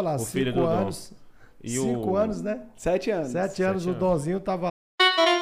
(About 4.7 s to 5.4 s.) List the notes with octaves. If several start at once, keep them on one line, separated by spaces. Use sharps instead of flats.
F#4
E4
F4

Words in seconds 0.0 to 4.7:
lá, o cinco filho do anos. E cinco o... anos, né? Sete anos. Sete anos, Sete o Donzinho tava